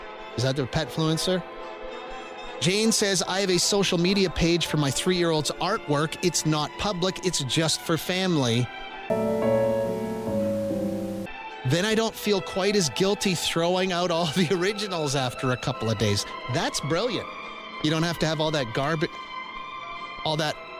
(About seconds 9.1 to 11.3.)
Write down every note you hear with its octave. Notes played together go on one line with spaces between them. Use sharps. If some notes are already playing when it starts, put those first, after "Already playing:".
Already playing: A#2 F#3 A3 D5 E5 A#5
A#2 C#5
F#3 A3
G#2 C#5
E3 G3 C5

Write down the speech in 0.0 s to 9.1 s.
Is that the pet fluencer? Jane says, I have a social media page for my three year old's artwork. It's not public, it's just for family.